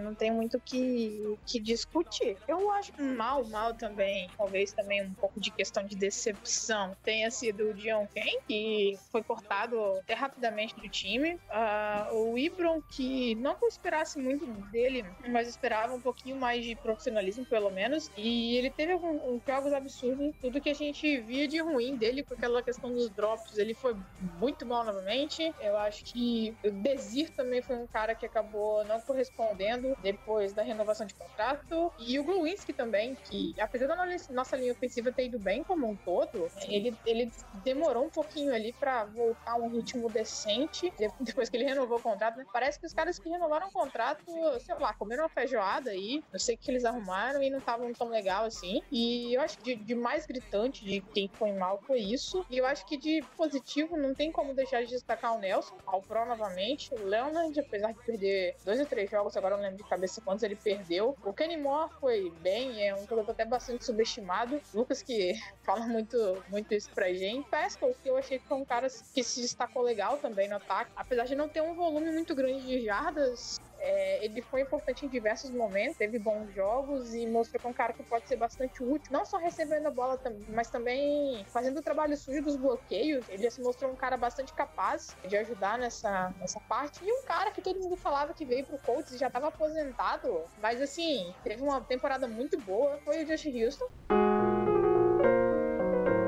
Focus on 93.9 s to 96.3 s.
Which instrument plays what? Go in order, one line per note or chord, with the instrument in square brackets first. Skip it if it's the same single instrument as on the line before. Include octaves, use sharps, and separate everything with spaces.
[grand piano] G#3 F#4 G#4
A#2
F3 G#4
G4
F#4 G#4
A#2
C#5
A#3 A#4 C5
D#4
F#3 C5
B4
A2 A#4 C5